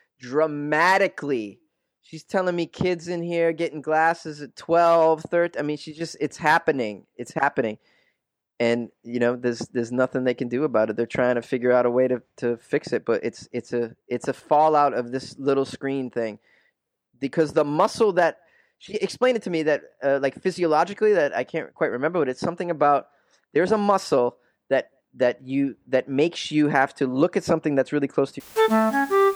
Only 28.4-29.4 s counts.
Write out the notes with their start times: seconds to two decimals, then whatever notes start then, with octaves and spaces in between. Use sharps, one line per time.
28.56 A4
28.69 A3
28.92 C#4
29.10 G4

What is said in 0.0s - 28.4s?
Dramatically. She's telling me kids in here getting glasses at 12, 13. I mean, she just, it's happening. It's happening and you know there's there's nothing they can do about it. They're trying to figure out a way to, to fix it but it's it's a it's a fallout of this little screen thing. Because the muscle that she explained it to me that uh, like physiologically that i can't quite remember but it's something about there's a muscle that that you that makes you have to look at something that's really close to